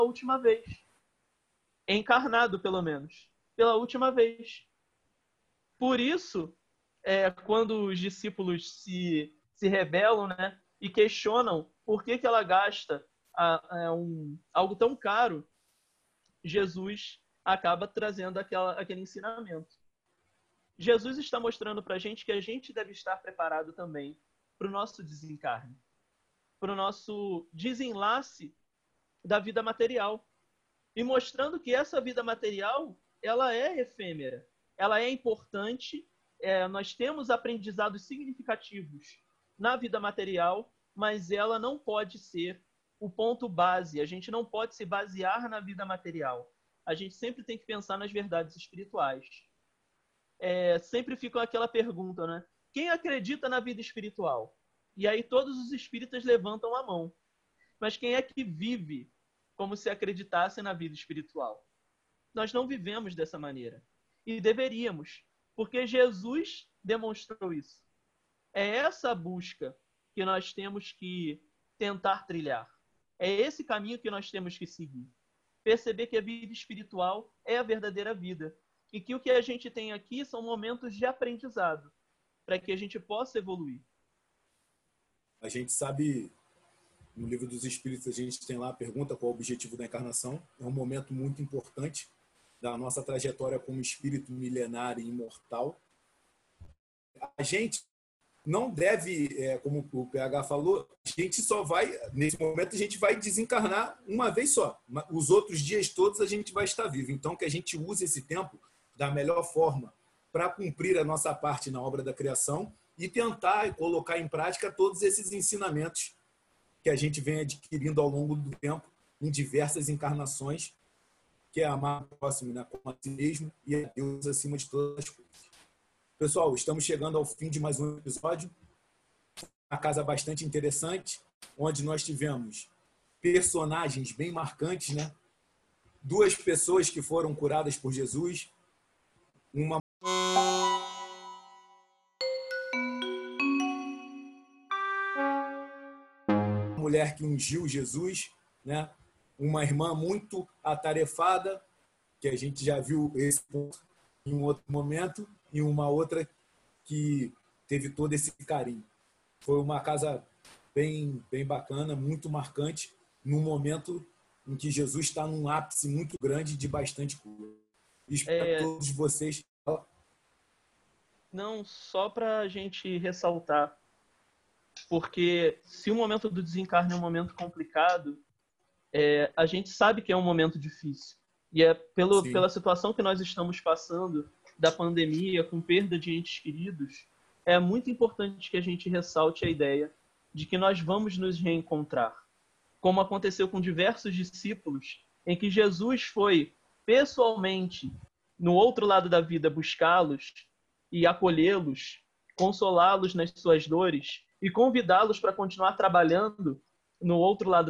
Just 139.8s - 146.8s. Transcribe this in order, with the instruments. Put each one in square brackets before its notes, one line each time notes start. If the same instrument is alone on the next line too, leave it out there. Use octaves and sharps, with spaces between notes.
[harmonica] F#3 [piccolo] C6
[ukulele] G5
[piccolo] B5
[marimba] C5
F#6
B3
F#4
C#4
F#5
[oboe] G4 [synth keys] D6
[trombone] C#4
[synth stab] G#2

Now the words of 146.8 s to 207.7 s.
mulher que ungiu Jesus, né? Uma irmã muito atarefada, que a gente já viu esse ponto em um outro momento, e uma outra que teve todo esse carinho. Foi uma casa bem, bem bacana, muito marcante num momento em que Jesus está num ápice muito grande de bastante cura. Espero é... todos vocês. Não, só para a gente ressaltar, porque se o momento do desencarne é um momento complicado, é, a gente sabe que é um momento difícil. E é pelo, pela situação que nós estamos passando, da pandemia, com perda de entes queridos, é muito importante que a gente ressalte a ideia de que nós vamos nos reencontrar como aconteceu com diversos discípulos, em que Jesus foi pessoalmente no outro lado da vida buscá-los e acolhê-los, consolá-los nas suas dores e convidá-los para continuar trabalhando no outro lado